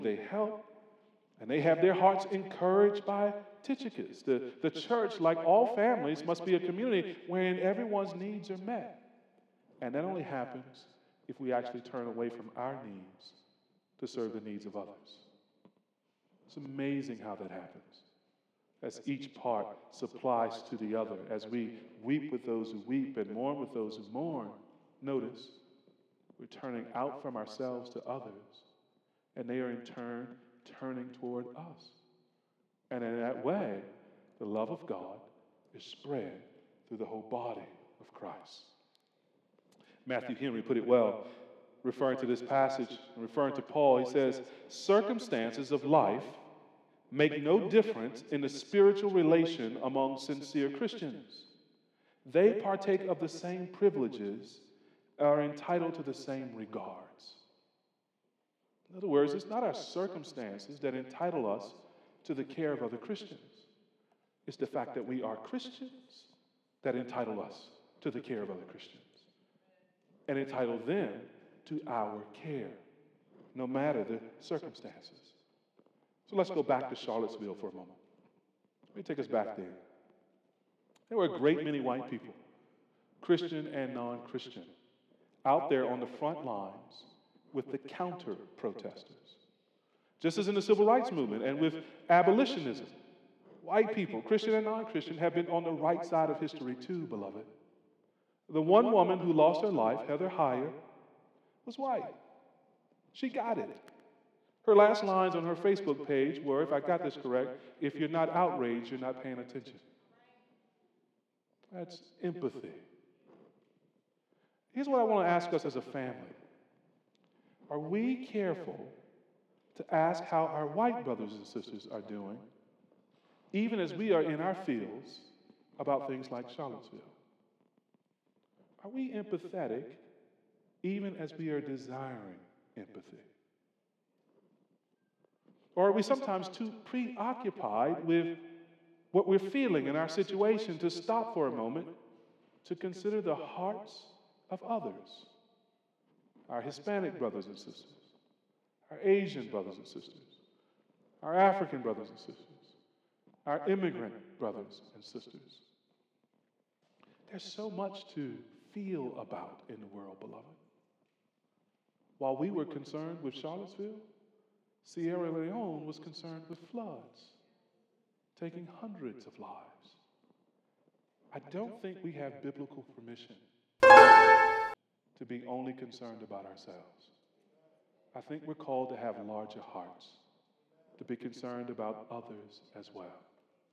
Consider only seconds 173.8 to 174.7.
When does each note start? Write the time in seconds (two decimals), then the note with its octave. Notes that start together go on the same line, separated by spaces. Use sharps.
173.83 C5
173.90 G#5
173.97 A4